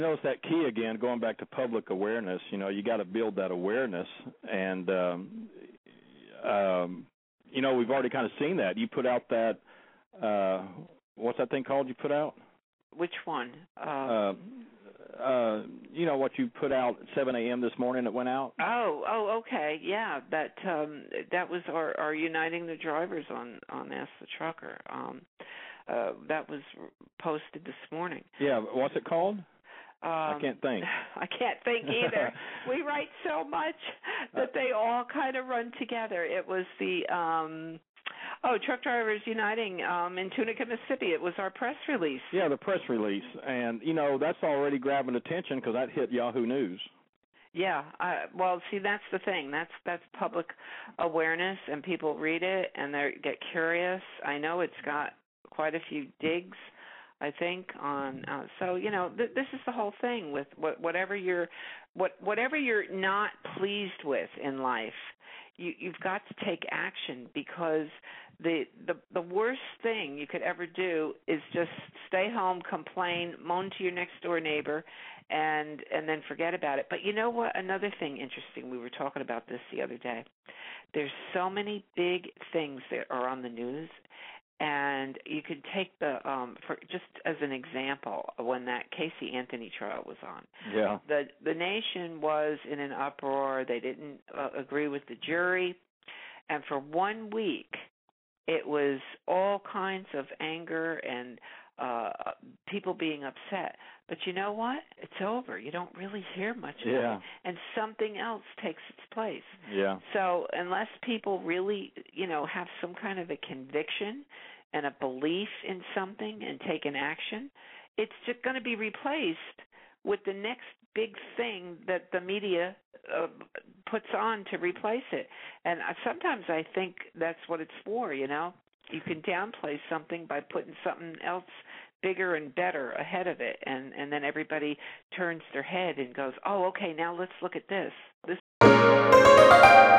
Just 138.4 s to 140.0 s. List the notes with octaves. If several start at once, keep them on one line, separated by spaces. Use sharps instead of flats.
A#2 G#3 C#4 A#4
C5
C#5
D#5
F5
G5